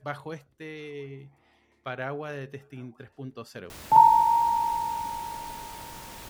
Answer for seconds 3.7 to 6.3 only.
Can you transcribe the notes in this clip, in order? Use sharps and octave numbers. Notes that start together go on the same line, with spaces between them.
A5 A#5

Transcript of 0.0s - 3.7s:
bajo este paraguas de testing 3.0,